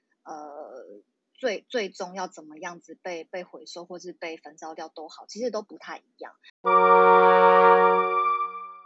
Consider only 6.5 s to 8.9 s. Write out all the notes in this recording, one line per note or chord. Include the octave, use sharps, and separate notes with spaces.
F#3 A#4 D6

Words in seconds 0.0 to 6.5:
呃最最终要怎么样子被被回收，或是被焚烧掉都好，其实都不太一样。